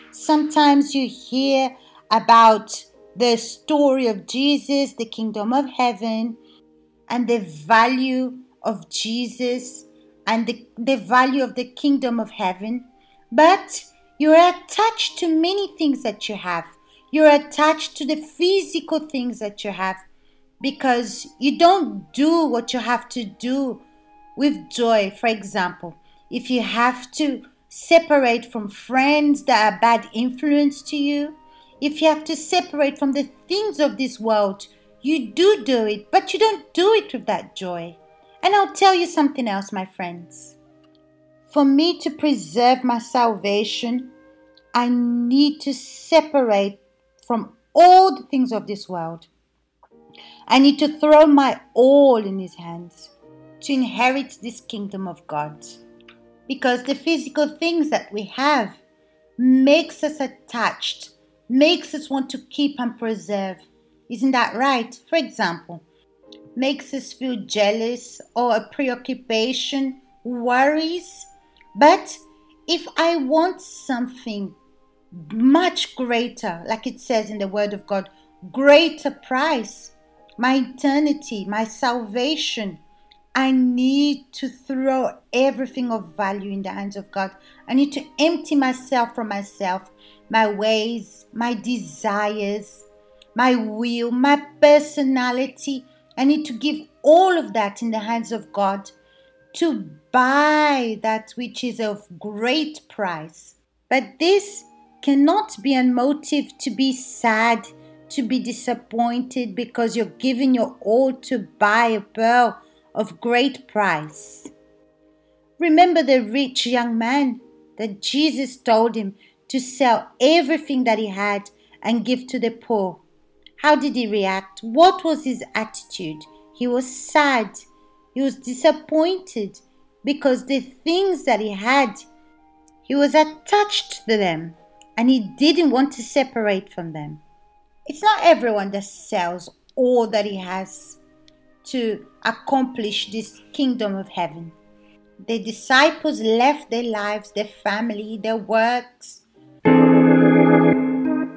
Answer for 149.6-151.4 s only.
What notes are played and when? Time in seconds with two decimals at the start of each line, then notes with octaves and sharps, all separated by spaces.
149.65 E3 C4 D4 G#4 A4
151.05 D#4